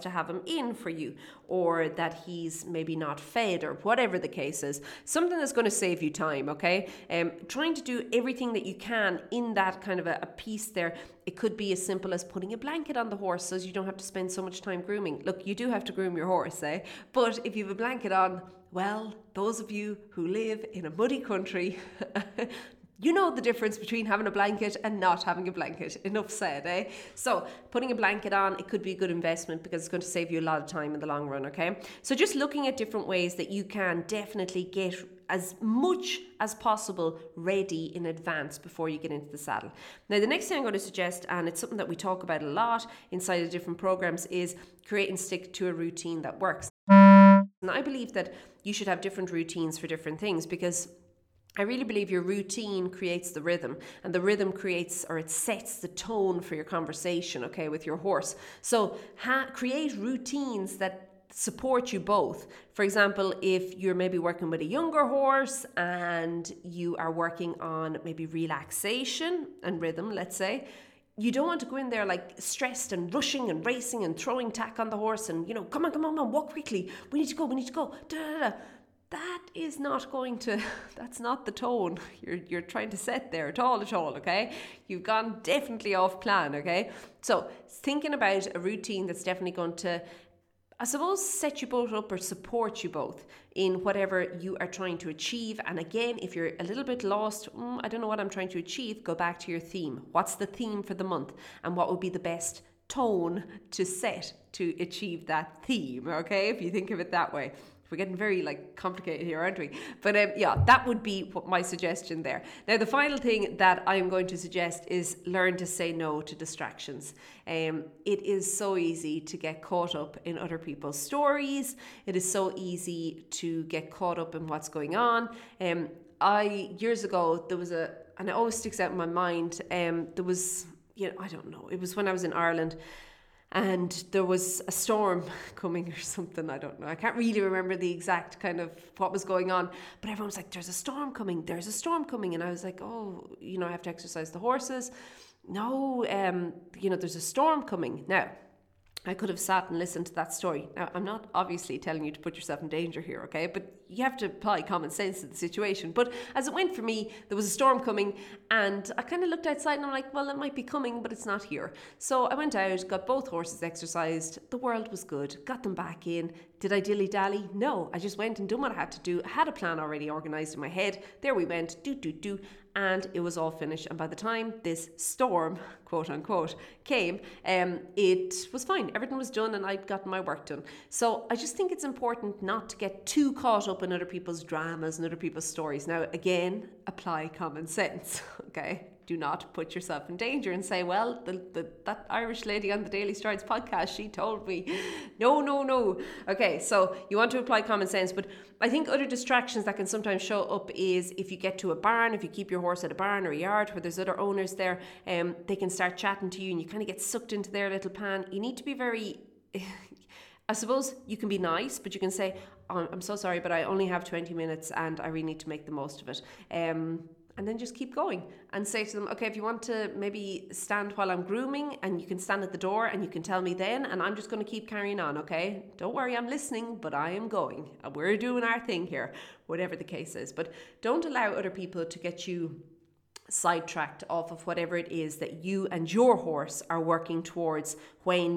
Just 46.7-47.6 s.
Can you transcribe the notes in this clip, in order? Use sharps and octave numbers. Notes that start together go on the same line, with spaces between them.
G3